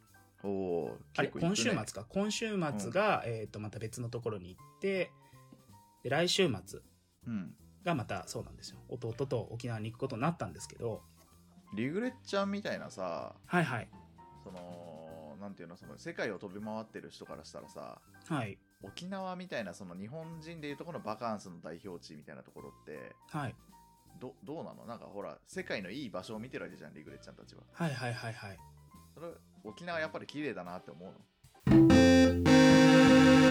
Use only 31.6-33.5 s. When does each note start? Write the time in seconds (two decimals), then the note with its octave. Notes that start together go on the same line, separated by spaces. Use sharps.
31.67 C#3 E4
31.90 F2 C4
32.46 D#3 C4
32.70 E3
33.06 F2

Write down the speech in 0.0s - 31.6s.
おおあれ、今週末か。今週末が、えっ、と、また別のところに行って、で、来週末うんがまたそうなんですよ。弟と沖縄に行くことになったんですけど、リグレッちゃんみたいなさはいはい。そのなんていうのその世界を飛び回ってる人からしたらさはい。沖縄みたいなその日本人でいうところのバカンスの代表地みたいなところってはい。どどうなの？なんかほら世界のいい場所を見てるわけじゃんリグレッちゃんたちははいはいはいはい。それ沖縄やっぱり綺麗だなって思うの？